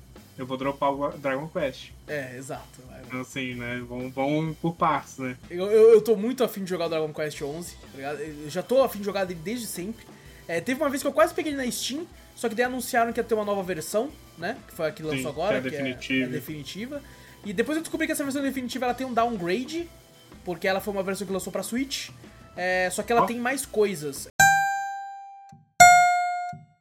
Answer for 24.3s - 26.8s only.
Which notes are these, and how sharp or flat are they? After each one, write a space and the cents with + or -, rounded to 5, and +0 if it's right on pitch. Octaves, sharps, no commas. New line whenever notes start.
G5 +15
F5 +35